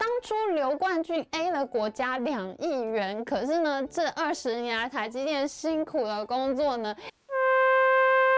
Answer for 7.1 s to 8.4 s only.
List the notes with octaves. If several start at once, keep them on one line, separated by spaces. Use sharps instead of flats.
C5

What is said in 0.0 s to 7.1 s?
当初刘冠军 A 了国家两亿元，可是呢，这二十年来台积电辛苦的工作呢，